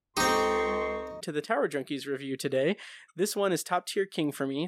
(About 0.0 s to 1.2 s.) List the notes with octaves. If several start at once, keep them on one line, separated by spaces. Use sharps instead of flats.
C#2 G#3 C4 D#4 G4 A4 C6 C#6